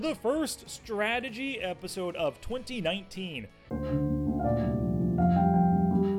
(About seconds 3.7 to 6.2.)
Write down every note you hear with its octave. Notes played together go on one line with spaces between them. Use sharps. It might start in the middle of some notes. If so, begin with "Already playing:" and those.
D2 C5
D3
D2
D2
F5
A#2 D5
C2
F3
F3
F2 F5
G3 G5
F2 G5
G3
G3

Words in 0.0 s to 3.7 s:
the first strategy episode of 2019.